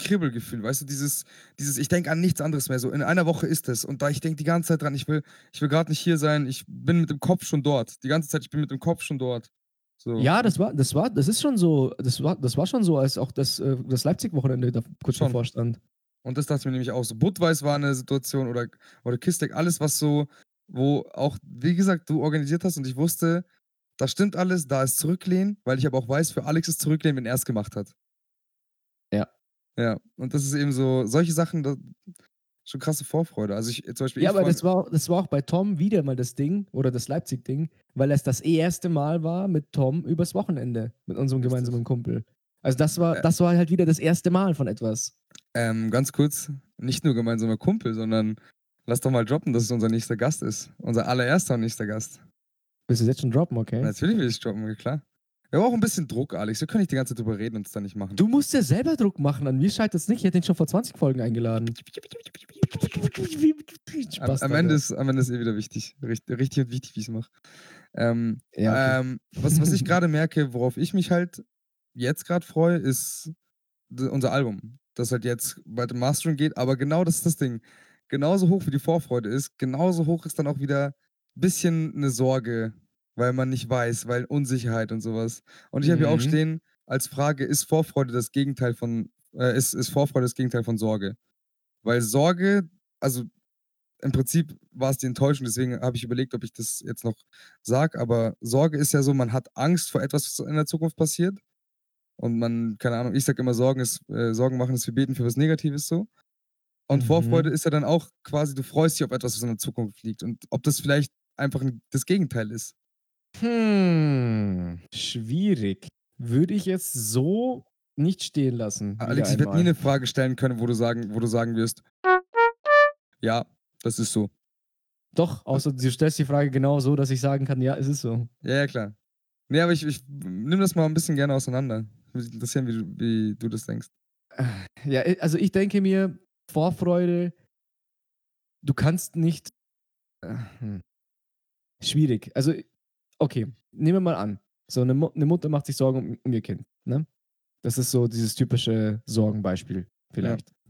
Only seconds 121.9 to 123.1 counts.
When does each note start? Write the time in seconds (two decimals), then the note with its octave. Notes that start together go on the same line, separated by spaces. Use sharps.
122.06 F#4
122.37 A#4
122.68 D5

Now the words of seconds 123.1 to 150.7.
ja, das ist so. Doch, außer du stellst die Frage genau so, dass ich sagen kann, ja, es ist so. Ja, ja, klar. Nee, aber ich, ich nimm das mal ein bisschen gerne auseinander. Mich interessieren, wie du, wie du das denkst. Ja, also ich denke mir, Vorfreude, du kannst nicht. äh, hm. Schwierig. Also, okay, nehmen wir mal an. So, eine, Mu eine Mutter macht sich Sorgen um, um ihr Kind. Ne? Das ist so dieses typische Sorgenbeispiel, vielleicht.